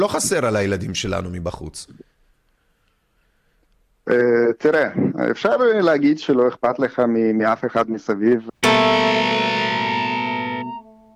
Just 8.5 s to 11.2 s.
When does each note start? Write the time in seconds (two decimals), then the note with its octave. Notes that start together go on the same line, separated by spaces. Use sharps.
8.64 B2 G3 A3 A#3 A4 B4 A#5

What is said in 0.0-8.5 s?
לא חסר על הילדים שלנו מבחוץ. אה, תראה, אפשר להגיד שלא אכפת לך מאף אחד מסביב